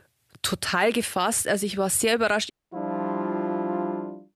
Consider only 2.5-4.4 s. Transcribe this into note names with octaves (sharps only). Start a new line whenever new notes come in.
F3 G3 D4 E4 F4